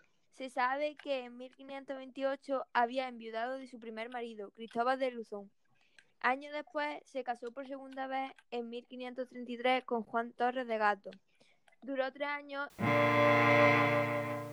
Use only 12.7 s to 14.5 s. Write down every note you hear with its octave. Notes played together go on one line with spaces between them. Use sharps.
A#2 D3